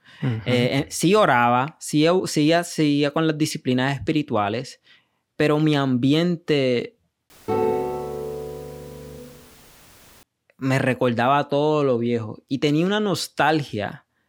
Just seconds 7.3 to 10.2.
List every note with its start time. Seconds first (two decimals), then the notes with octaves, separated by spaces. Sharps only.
7.48 D2 B3 C4 F#4 A4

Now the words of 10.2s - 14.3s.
me recordaba todo lo viejo y tenía una nostalgia,